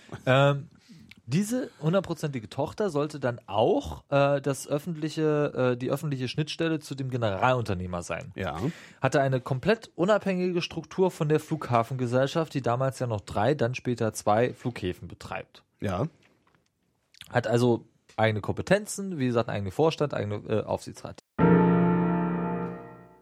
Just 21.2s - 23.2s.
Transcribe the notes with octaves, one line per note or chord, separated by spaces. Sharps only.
B1 C#3 F3 A4 A#4